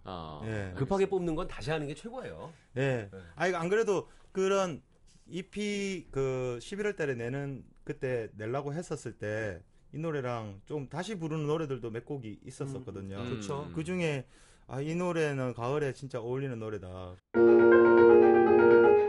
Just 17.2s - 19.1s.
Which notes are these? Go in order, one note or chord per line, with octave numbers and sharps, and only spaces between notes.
A#2 A#4
G#4
A#4
C5
A#4
A#4
G#4
G4
G4
A#2 G#4
A#4
A#4
G#4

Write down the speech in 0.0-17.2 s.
아, 예. 급하게 뽑는 건 다시 하는 게 최고예요. 예. 아니 안 그래도 그런 EP 그 11월 달에 내는 그때 내려고 했었을 때 이 노래랑 좀 다시 부르는 노래들도 몇 곡이 있었었거든요. 음, 그렇죠. 그 중에 아, 이 노래는 가을에 진짜 어울리는 노래다.